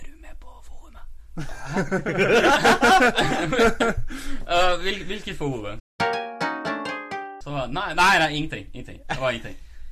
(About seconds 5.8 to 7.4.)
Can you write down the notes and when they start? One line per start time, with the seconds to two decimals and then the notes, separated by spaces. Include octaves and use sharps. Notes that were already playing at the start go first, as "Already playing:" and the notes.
6.00 A#3 F#4 G4 A#4 C#5
6.13 G#5
6.41 C#4 D#4 F#4
6.65 A3 C#4 D4
6.85 G#4 C5
7.11 G4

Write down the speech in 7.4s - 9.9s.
Så var Nei, nei, nei, ingenting. Ingenting. Det var ingenting.